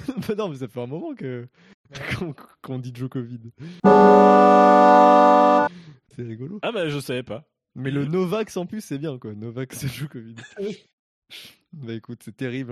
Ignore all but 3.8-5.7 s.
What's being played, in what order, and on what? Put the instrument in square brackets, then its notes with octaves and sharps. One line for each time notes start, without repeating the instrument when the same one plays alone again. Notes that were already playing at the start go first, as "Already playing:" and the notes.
[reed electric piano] G3 G#4 C#5 [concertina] B3 D4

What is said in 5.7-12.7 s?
C'est rigolo. Ah bah je savais pas. Mais le Novak en plus, c'est bien quoi. Novak Djokovic. Bah écoute, c'est terrible.